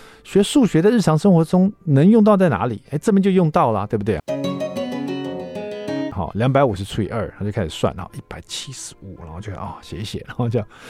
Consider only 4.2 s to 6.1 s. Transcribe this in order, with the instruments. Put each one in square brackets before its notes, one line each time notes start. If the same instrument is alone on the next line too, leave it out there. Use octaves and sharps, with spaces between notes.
[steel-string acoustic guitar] C#3 D#5
F#3 C#5
F2 D#5
B3 C#5
C#3 B4
F#3 F#4
F2
B3
G#3
B3
C#3 D#4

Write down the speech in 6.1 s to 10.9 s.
哈，两百五十除以二，他就开始算，然后一百七十五，然后就啊写一写，然后这样，